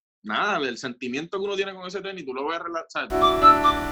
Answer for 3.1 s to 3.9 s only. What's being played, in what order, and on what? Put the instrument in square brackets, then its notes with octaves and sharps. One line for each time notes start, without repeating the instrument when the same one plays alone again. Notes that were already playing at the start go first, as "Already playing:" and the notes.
Already playing: [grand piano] D4 E4 F#4
[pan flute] D6
[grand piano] D4 [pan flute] E6
[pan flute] D6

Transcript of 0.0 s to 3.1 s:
nada, el sentimiento que uno tiene con ese tenis, tú lo ves, ¿sabes?